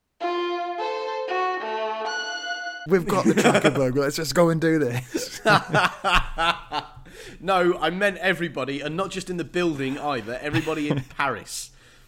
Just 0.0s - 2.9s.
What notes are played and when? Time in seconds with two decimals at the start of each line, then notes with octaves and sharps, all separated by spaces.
0.20 F4
0.78 A4 C5
1.28 F#4
1.60 A3
2.04 F5 F#6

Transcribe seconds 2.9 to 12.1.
We've got the book. Let's just go and do this. No, I meant everybody, and not just in the building either. Everybody in Paris.